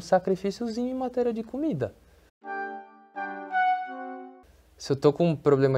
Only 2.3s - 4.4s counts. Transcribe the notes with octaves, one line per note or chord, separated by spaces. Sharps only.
A3 D4 G4 G5
G3 D4 F#4 G5
F#5
C4 F#4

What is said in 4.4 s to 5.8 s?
Se eu estou com um problema